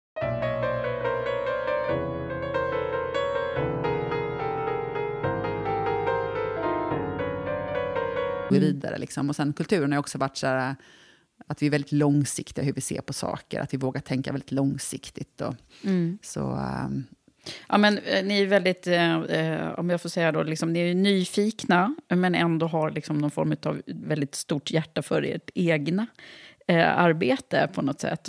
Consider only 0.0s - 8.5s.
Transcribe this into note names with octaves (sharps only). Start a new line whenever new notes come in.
D#5
B1 A#2 D5 E5
C#5 D#5
C5 D5
B4 C#5
B4
A#4 C5
B4 C#5
C5 D5
C5 D5
D5
F1 E2 C#3 E3 B4 C#5
C5
C#5
A#4 C5
A4 B4
A#4 C5
B4 C#5
A#4 C5
E1 D2 C3 E3 A4 B4
G#4 A#4
G#4 A#4
G4 A4
A4
G#4 A#4
G#4 A#4
G#1 G#2 E3 A#4 C5
G#4 A#4
G4 A4
G#4 A#4
A#4 C5
A4 B4
E4
D#4 F4
G#1 F#2 D3 G#4 A#4
B4 C#5
C5 D5
D5
B4 C#5
A#4 C5
B4 C#5